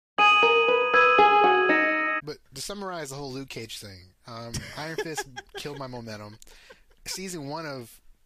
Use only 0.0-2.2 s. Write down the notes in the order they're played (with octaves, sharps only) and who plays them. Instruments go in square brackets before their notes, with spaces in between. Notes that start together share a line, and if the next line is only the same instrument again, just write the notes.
[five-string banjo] G#4 [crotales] D#6 G#6 D#7 F#7
[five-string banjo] A#4
B4
[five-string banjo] B4 [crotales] E6 G#6 D#7
[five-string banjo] G#4
F#4
[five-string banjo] D#4 [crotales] E6 A#6 C#7 E7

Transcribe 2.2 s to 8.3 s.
But to summarize the whole Luke Cage thing, um, Iron Fist killed my momentum. Season one of